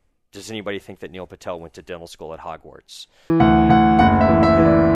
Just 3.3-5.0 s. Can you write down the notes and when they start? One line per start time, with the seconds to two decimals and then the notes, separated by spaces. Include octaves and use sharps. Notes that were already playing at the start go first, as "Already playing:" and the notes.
Already playing: E3
3.40 D2 F#5
3.69 D2 F#5
3.99 F#1 F#5
4.21 E5
4.28 E3
4.43 E5
4.57 E3
4.65 D5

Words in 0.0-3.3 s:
Does anybody think that Neil Patel went to dental school at Hogwarts?